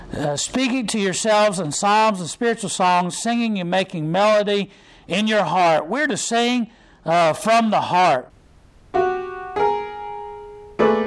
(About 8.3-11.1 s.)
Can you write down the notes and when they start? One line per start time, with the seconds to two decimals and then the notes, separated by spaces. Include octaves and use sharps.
8.94 F#4 G4
9.56 G#4 A#4
10.79 A3 A#3 G#4 B4 D5 E6